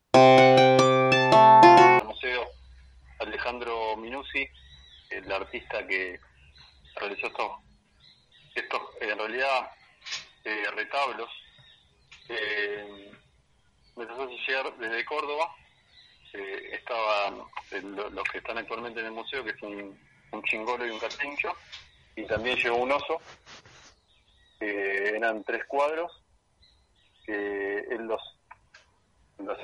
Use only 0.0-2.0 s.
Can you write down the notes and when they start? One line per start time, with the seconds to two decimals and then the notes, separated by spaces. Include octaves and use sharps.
0.14 C3
0.38 F#5
0.57 G5
0.79 D6
1.12 A5
1.32 A3
1.63 F4
1.77 F#4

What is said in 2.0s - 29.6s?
al museo. Alejandro Minucci, el artista que realizó estos, estos en realidad, eh, retablos, eh, me hace llegar desde Córdoba. Eh, estaban eh, lo- los que están actualmente en el museo, que es un, un chingolo y un carpincho, y también llegó un oso. Eh, eran tres cuadros que él los, los